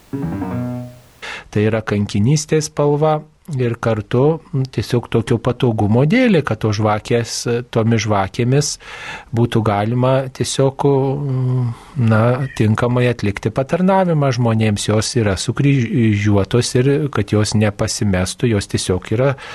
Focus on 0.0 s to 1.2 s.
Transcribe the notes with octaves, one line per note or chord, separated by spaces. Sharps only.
C#3
E2
G2
F#2
B2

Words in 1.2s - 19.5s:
tai yra kankinystės spalva, ir kartu tiesiog tokio patogumo dėlį, kad to žvakės, tomis žvakėmis būtų galima tiesiog na, tinkamai atlikti patarnavimą žmonėms, jos yra sukryžiuotos ir kad jos nepasimestų, jos tiesiog yra